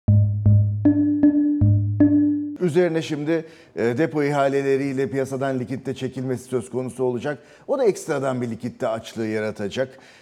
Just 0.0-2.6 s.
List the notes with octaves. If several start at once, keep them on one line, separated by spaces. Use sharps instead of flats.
G#2
G#2
D4
D4
G#2
D4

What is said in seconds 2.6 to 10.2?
Üzerine şimdi e, depo ihaleleriyle piyasadan likitte çekilmesi söz konusu olacak. O da ekstradan bir likitte açlığı yaratacak.